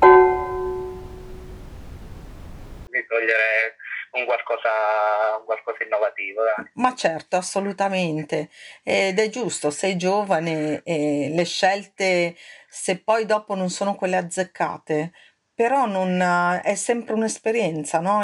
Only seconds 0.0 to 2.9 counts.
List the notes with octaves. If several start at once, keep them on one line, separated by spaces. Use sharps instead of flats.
F#4 C#5 F#5 A5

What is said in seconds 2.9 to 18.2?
di togliere un qualcosa, un qualcosa innovativo. Dai. Ma certo, assolutamente. Ed è giusto, sei giovane e le scelte, se poi dopo non sono quelle azzeccate, però non, è sempre un'esperienza, no?